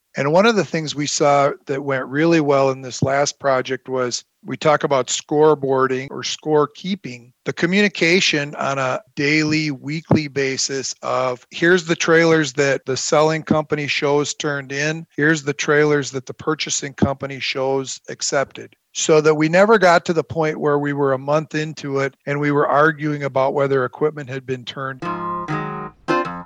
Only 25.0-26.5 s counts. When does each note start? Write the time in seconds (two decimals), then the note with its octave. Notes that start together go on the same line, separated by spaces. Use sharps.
25.02 G#2 F3
25.48 D#3 F#3 G#3
26.08 C4 D4 F4 C5 D5
26.25 F2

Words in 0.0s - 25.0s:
And one of the things we saw that went really well in this last project was we talk about scoreboarding or score keeping, the communication on a daily, weekly basis of here's the trailers that the selling company shows turned in, here's the trailers that the purchasing company shows accepted so that we never got to the point where we were a month into it and we were arguing about whether equipment had been turned